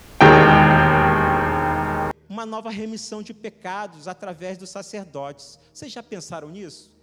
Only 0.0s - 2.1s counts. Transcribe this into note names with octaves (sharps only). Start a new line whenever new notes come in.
E1 D#2 D#3 G#3 G5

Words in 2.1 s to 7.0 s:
Uma nova remissão de pecados através dos sacerdotes. Vocês já pensaram nisso?